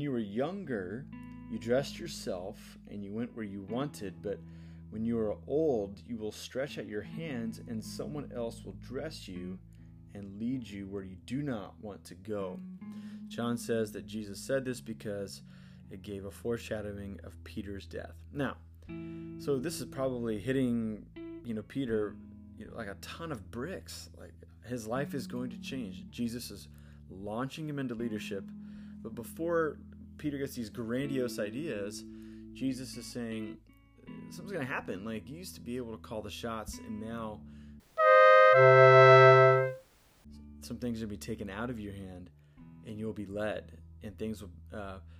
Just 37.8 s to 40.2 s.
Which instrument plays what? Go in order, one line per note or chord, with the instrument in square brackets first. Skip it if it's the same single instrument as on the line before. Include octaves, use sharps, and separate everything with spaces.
[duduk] C5 [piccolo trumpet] D#5
[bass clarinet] C3 [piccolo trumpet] E5